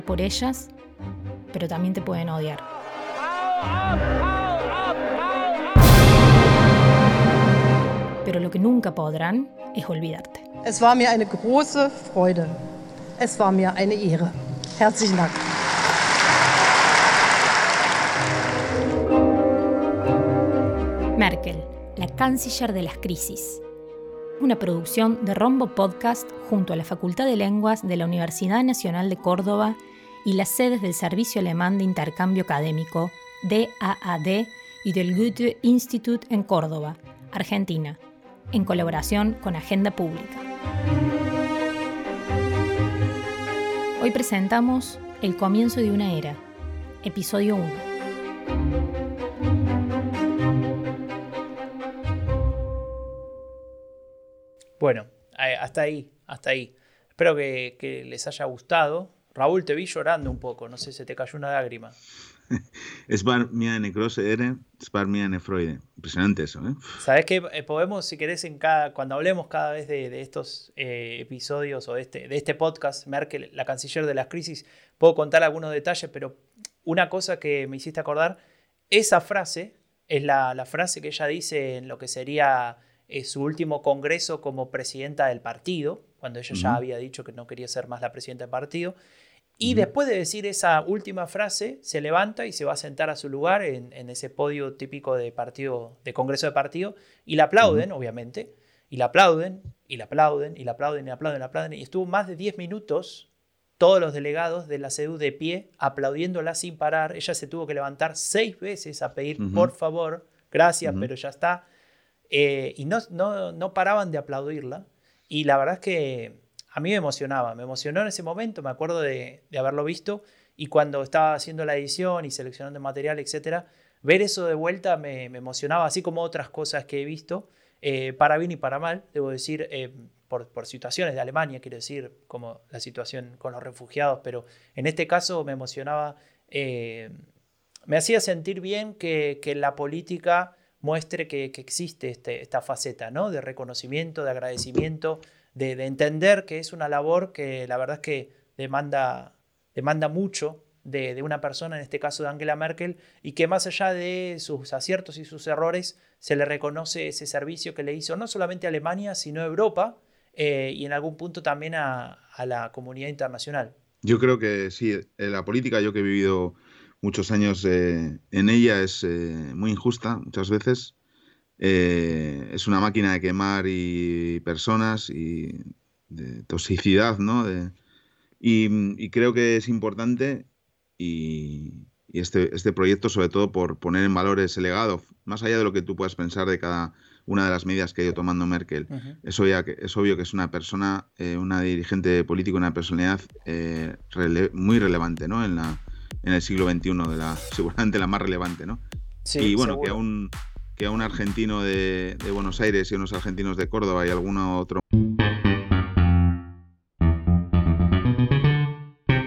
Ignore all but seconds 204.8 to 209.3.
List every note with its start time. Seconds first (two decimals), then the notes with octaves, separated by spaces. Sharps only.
204.93 A2
205.19 G#2
205.44 G2
205.71 F#2
205.97 F2
207.01 E2
207.27 F2
207.53 F2
207.66 E2
207.79 F2
207.92 F#2
208.05 B2
208.18 B2
208.31 C#3
208.44 D3
209.09 C3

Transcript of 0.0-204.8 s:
por ellas, pero también te pueden odiar. Pero lo que nunca podrán es olvidarte. Es war mir eine große Freude. Es war mir eine Ehre. Herzlichen Dank. Merkel, la canciller de las crisis. Una producción de Rombo Podcast junto a la Facultad de Lenguas de la Universidad Nacional de Córdoba y las sedes del Servicio Alemán de Intercambio Académico DAAD y del Goethe Institut en Córdoba, Argentina, en colaboración con Agenda Pública. Hoy presentamos El comienzo de una era, episodio 1. Bueno, hasta ahí, hasta ahí. Espero que, les haya gustado. Raúl, te vi llorando un poco, no sé, se te cayó una lágrima. Spar mia necrose ere, spar mia nefroide. Impresionante eso, ¿eh? Sabes que eh, podemos, si querés, en cada, cuando hablemos cada vez de, estos eh, episodios o de este, de este podcast, Merkel, la canciller de las crisis, puedo contar algunos detalles, pero una cosa que me hiciste acordar, esa frase es la, la frase que ella dice en lo que sería eh, su último congreso como presidenta del partido, cuando ella ya había dicho que no quería ser más la presidenta del partido. Y después de decir esa última frase, se levanta y se va a sentar a su lugar en, ese podio típico de partido, de congreso de partido, y la aplauden, obviamente, y la aplauden, y la aplauden, y la aplauden, y la aplauden, y la aplauden, y estuvo más de 10 minutos todos los delegados de la CEDU de pie aplaudiéndola sin parar. Ella se tuvo que levantar seis veces a pedir, por favor, gracias, pero ya está. Eh, y no, no, no paraban de aplaudirla. Y la verdad es que a mí me emocionaba, me emocionó en ese momento, me acuerdo de, haberlo visto y cuando estaba haciendo la edición y seleccionando material, etcétera, ver eso de vuelta me, emocionaba, así como otras cosas que he visto, eh, para bien y para mal, debo decir, eh, por, situaciones de Alemania, quiero decir, como la situación con los refugiados, pero en este caso me emocionaba, eh, me hacía sentir bien que, la política muestre que, existe este, esta faceta, ¿no? De reconocimiento, de agradecimiento, de, entender que es una labor que la verdad es que demanda, demanda mucho de, una persona, en este caso de Angela Merkel, y que más allá de sus aciertos y sus errores, se le reconoce ese servicio que le hizo no solamente a Alemania, sino a Europa eh, y en algún punto también a, la comunidad internacional. Yo creo que sí, la política, yo que he vivido muchos años eh, en ella, es eh, muy injusta muchas veces eh, es una máquina de quemar y personas y de toxicidad, ¿no? y, creo que es importante y, este, este, proyecto sobre todo por poner en valor ese legado, más allá de lo que tú puedas pensar de cada una de las medidas que ha ido tomando Merkel. es, obvio que, es obvio que es una persona, eh, una dirigente política, una personalidad eh, muy relevante ¿no? en, la, en el siglo XXI, de la, seguramente la más relevante. ¿no? y bueno, que aún que a un argentino de, Buenos Aires y a unos argentinos de Córdoba y a alguno otro